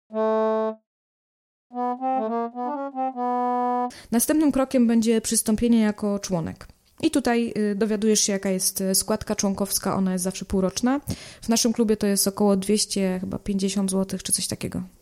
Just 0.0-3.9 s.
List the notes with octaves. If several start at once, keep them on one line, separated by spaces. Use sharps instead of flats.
A3
B3
C4
A3
A#3
B3
D4
C#4
C4
B3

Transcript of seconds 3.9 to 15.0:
Następnym krokiem będzie przystąpienie jako członek. I tutaj dowiadujesz się, jaka jest składka członkowska, ona jest zawsze półroczna. W naszym klubie to jest około 200, chyba 50 zł, czy coś takiego